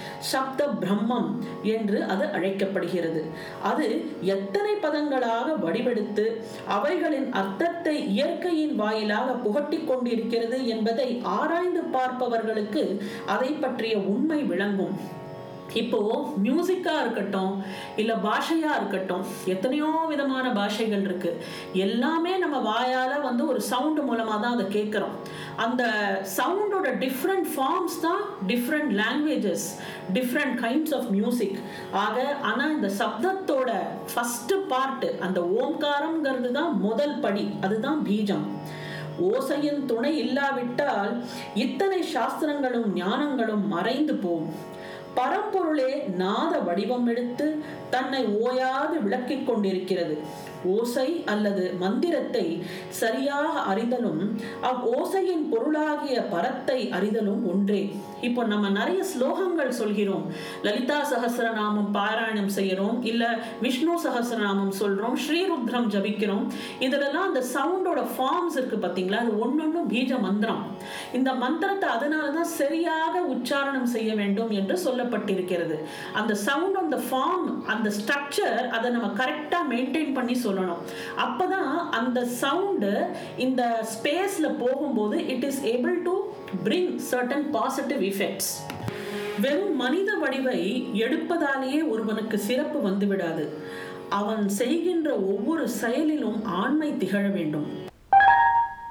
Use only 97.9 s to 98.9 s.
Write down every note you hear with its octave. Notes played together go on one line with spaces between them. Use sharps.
G5
G#6
A#5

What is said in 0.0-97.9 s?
சப்த பிரம்மம் என்று அது அழைக்கப்படுகிறது. அது எத்தனை பதங்களாக வடிவெடுத்து அவைகளின் அர்த்தத்தை இயற்கையின் வாயிலாக புகட்டிக் கொண்டிருக்கிறது என்பதை ஆராய்ந்து பார்ப்பவர்களுக்கு அதை பற்றிய உண்மை விளங்கும். இப்போ மியூசிக்கா இருக்கட்டும் இல்ல பாஷையா இருக்கட்டும் எத்தனையோ விதமான பாஷைகள் இருக்கு. எல்லாமே நம்ம வாயால வந்து ஒரு சவுண்டு மூலமா தான் அதை கேட்குறோம். அந்த சவுண்டோட டிஃப்ரெண்ட் ஃபார்ம்ஸ் தான் different languages different kinds of music ஆக ஆனால் இந்த சப்தத்தோட ஃபஸ்ட்டு பார்ட்டு அந்த ஓம்காரம்ங்கிறது தான் முதல் படி. அதுதான் பீஜம். ஓசையின் துணை இல்லாவிட்டால் இத்தனை சாஸ்திரங்களும் ஞானங்களும் மறைந்து போகும் பரம்பொருளே நாத வடிவம் எடுத்து தன்னை ஓயாது விளக்கிக் கொண்டிருக்கிறது. ஓசை அல்லது மந்திரத்தை சரியாக அறிதலும் அவ் ஓசையின் பொருளாகிய பரத்தை அறிதலும் ஒன்றே. இப்போ நம்ம நிறைய ஸ்லோகங்கள் சொல்கிறோம். லலிதா சகசிரநாமம் பாராயணம் செய்யறோம் இல்ல விஷ்ணு சகசிரநாமம் சொல்றோம். ஸ்ரீருத்ரம் ஜபிக்கிறோம். இதுலலாம் அந்த சவுண்டோட ஃபார்ம்ஸ் இருக்கு பாத்தீங்களா? அது ஒன்னொன்னும் பீஜ மந்திரம். இந்த மந்திரத்தை அதனாலதான் சரியாக உச்சாரணம் செய்ய வேண்டும் என்று சொல்லப்பட்டிருக்கிறது. அந்த சவுண்ட் அந்த ஃபார்ம் அந்த ஸ்ட்ரக்சர் அதை நம்ம கரெக்டா மெயின்டைன் பண்ணி சொல்லணும். அப்பதான் அந்த சவுண்டு இந்த ஸ்பேஸ்ல போகும்போது it is able to bring certain positive effects வெறும் மனித வடிவை எடுப்பதாலேயே ஒருவனுக்கு சிறப்பு வந்துவிடாது. அவன் செய்கின்ற ஒவ்வொரு செயலிலும் ஆண்மை திகழ வேண்டும்.